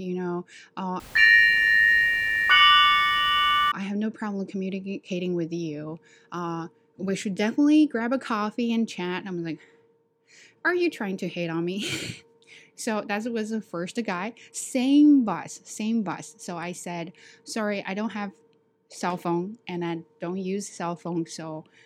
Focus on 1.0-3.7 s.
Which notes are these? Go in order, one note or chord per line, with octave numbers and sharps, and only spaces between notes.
A6 A#6 D7 F7
D6 F#6 C#7 F#7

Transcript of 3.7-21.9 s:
I have no problem communicating with you. Uh, we should definitely grab a coffee and chat. I'm like, Are you trying to hate on me? so that was the first guy. Same bus, same bus. So I said, Sorry, I don't have cell phone and I don't use cell phone. So